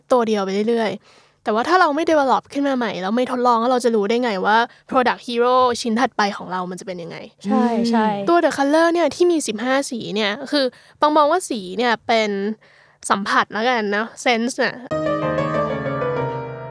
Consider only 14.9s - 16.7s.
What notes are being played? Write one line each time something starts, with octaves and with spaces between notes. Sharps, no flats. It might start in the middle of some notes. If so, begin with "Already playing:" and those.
D#3 D#5
G#3 D5
D#2 C5
D#2 C#5
A3 D5
C#3 C#5
C#3 C#5
C#3 B4
C3 A#4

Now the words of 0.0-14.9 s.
ตัวเดียวไปเรื่อยๆ แต่ว่าถ้าเราไม่ develop ขึ้นมาใหม่แล้วไม่ทดลองแล้วเราจะรู้ได้ไงว่า product hero ชิ้นถัดไปของเรามันจะเป็นยังไง ใช่ใช่ตัว The Color เนี่ยที่มี 15 สีเนี่ยคือ ปองมองว่าสีเนี่ยเป็นสัมผัสแล้วกันนะเซนส์เนี่ย